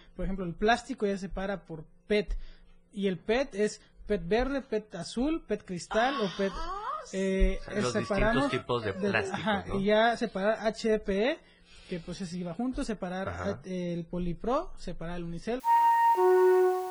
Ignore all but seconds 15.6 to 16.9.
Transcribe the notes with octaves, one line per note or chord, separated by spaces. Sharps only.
A#5
F#4